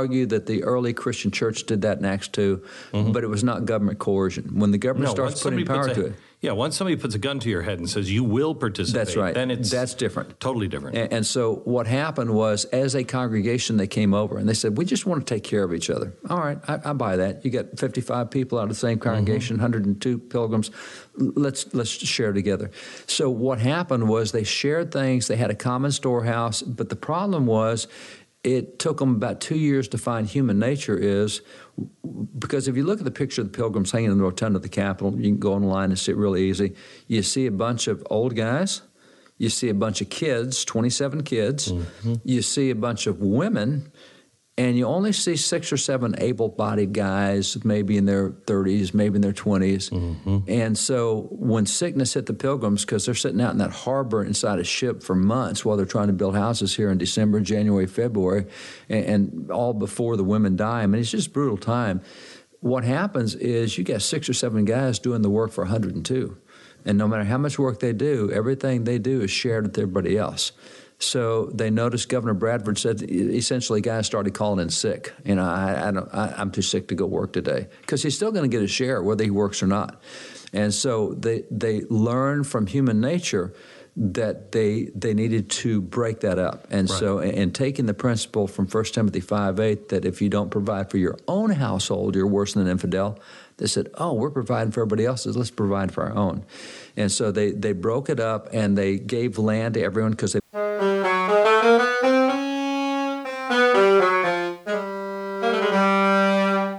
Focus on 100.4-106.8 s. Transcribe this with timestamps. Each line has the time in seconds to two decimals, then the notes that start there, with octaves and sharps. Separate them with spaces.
100.54 G#3
100.79 G3
101.04 F#3
101.28 G#3
101.45 A3
101.61 A#3
101.78 B3
102.03 C4
102.27 C#4
103.25 C4
103.50 B3
103.75 G3
104.00 F#3
104.24 F3
104.66 G#3
104.73 G3
105.41 A#3
105.51 A3
105.61 G#3
105.72 G3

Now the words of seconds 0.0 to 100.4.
argue that the early Christian church did that in Acts two, but it was not government coercion. When the government Mm-hmm. no, starts putting power a, to it, Yeah, once somebody puts a gun to your head and says you will participate, That's right. Then it's That's different. Totally different. And, and so what happened was, as a congregation, they came over and they said, "We just want to take care of each other." All right, I, I buy that. You got 55 people out of the same mm-hmm. congregation, 102 pilgrims. Let's let's share together. So what happened was they shared things. They had a common storehouse, but the problem was. It took them about two years to find human nature is because if you look at the picture of the pilgrims hanging in the rotunda of the Capitol, you can go online and see it really easy. You see a bunch of old guys, you see a bunch of kids, 27 kids. Mm-hmm. You see a bunch of women, and you only see six or seven able bodied guys, maybe in their 30s, maybe in their 20s. Mm-hmm. And so when sickness hit the pilgrims, because they're sitting out in that harbor inside a ship for months while they're trying to build houses here in December, January, February, and, and all before the women die. I mean, it's just brutal time. What happens is you get six or seven guys doing the work for 102. And no matter how much work they do, everything they do is shared with everybody else. So they noticed Governor Bradford said essentially guys started calling in sick. You know, I, I don't, I, I'm too sick to go work today because he's still going to get a share whether he works or not. And so they they learn from human nature that they they needed to break that up. And so and taking the principle from 1 Timothy 5 8 that if you don't provide for your own household, you're worse than an infidel. They said, "Oh, we're providing for everybody else's. Let's provide for our own." And so they, they broke it up and they gave land to everyone because they